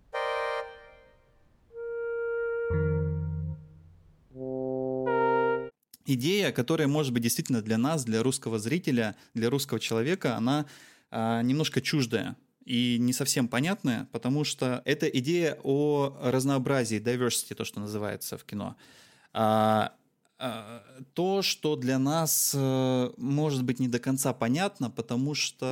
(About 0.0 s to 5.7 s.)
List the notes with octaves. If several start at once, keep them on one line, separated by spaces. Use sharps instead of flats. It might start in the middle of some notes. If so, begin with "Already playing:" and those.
A#4 C5 D5 D#5 G5
A#4
F2 D#3
C3
A#4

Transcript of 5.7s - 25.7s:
Идея, которая может быть действительно для нас, для русского зрителя, для русского человека, она а, немножко чуждая и не совсем понятная, потому что это идея о разнообразии, diversity, то, что называется в кино. А, а, то, что для нас э, может быть не до конца понятно, потому что...